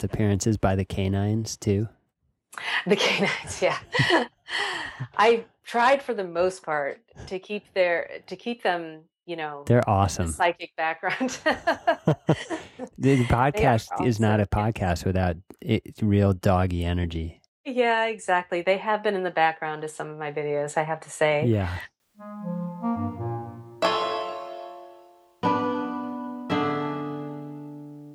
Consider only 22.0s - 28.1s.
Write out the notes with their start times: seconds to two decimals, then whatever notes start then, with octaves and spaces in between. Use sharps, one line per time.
22.17 G#3
22.40 F3
22.82 A#3
22.97 G2
23.14 A#2
23.82 F4 A4 C#5 E5
25.43 B3 D4 B4
26.50 D3 D4 G#4 E5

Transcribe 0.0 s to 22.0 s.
appearances by the canines too? the canines. Yeah, I tried for the most part to keep their to keep them. You know, They're awesome. psychic background. The podcast is not a podcast without it, real doggy energy. Yeah, exactly. They have been in the background of some of my videos, I have to say. Yeah.